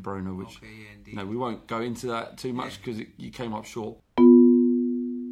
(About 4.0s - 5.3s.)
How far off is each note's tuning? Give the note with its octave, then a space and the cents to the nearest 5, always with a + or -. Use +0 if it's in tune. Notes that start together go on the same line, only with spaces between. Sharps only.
B3 +0 F4 +10